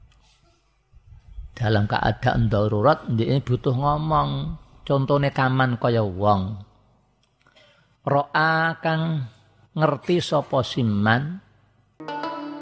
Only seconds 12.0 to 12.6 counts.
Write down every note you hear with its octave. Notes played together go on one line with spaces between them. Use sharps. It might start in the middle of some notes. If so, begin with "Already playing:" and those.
Already playing: D#3 D#4
D4
D4 E4